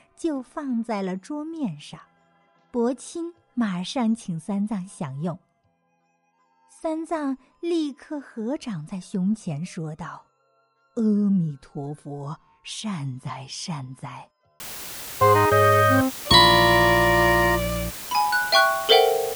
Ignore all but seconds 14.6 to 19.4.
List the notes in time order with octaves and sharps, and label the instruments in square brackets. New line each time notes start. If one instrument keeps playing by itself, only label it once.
[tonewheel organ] G#2 F#5 C6 [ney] G#4 [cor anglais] C5
[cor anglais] D#4
[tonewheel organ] G#2 C#5 G6 [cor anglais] D#5
[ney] C4
[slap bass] A#1 E3 [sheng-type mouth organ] F4 A#5 [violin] D5 [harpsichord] B5 C#6
[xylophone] G#5 B5
F#6
E5 G5 C#6 F#6
A4 A#4 C5 E5 F#5 G5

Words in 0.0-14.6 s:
就放在了桌面上。伯钦马上请三藏享用。三藏立刻合掌在胸前说道：“阿弥陀佛，善哉善哉！